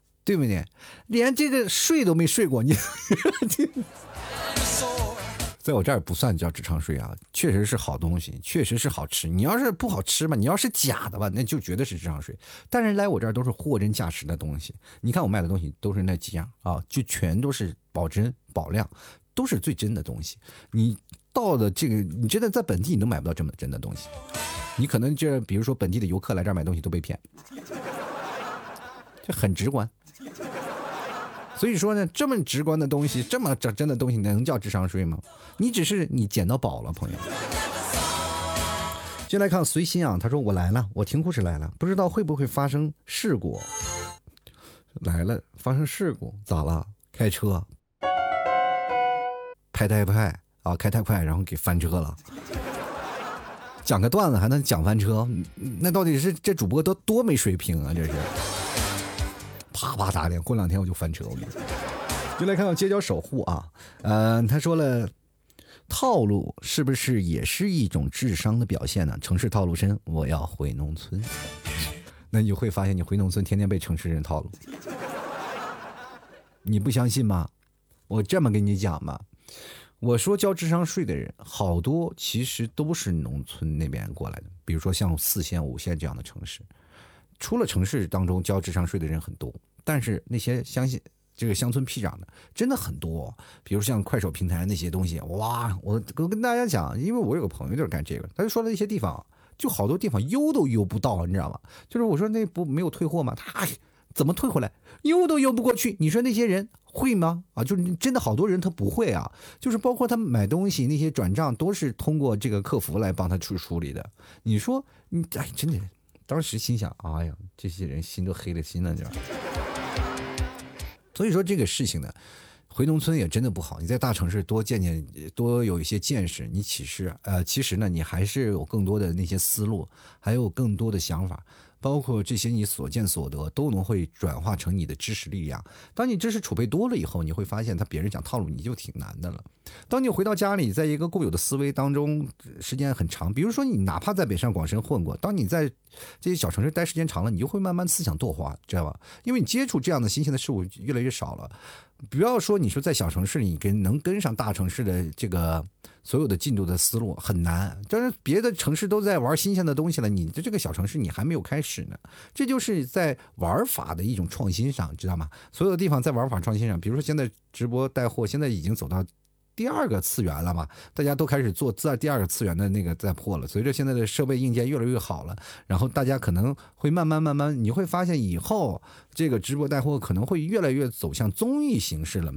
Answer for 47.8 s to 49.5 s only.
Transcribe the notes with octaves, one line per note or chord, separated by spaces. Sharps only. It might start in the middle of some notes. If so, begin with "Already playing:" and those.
C#5 F#5
F5
E5
C5 F#5
B4 F#5